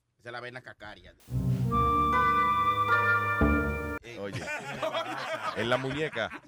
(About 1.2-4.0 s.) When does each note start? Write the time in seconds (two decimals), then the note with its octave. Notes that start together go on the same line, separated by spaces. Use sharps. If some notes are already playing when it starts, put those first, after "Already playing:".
1.31 F#1 B1 C3
1.71 D2 A#3 D6
2.13 G#2 B4
2.88 A#4 D5
3.41 D2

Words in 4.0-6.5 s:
eh, oye, en la muñeca.